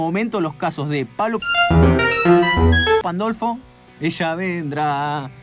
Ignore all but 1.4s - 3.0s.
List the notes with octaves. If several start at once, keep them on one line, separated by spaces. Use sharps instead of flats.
F6
F5
E2
C3
A#4
E6
F3
B5
E2
G#6
A4